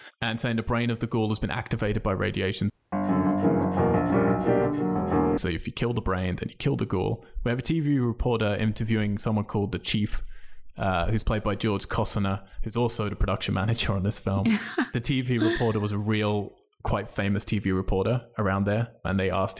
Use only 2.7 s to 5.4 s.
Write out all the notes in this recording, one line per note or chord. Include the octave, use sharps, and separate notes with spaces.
G1
F#2 D3
G1
F#2 C#3 E3 A#3
F#1
E2 B2 A#3
A#1
A#2 G3 C#4
B1
B2 A#3 D4 G4
D3
F#3 A#3
E1
E2 D3 A#3